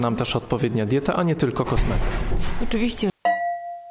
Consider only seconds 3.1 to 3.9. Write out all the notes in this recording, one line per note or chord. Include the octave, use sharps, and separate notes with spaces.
F5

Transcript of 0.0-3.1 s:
nam też odpowiednia dieta, a nie tylko kosmetyk. Oczywiście,